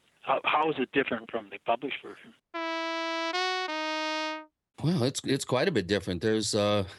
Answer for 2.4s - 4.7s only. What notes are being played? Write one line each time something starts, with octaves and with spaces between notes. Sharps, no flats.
E4
F#4
D#4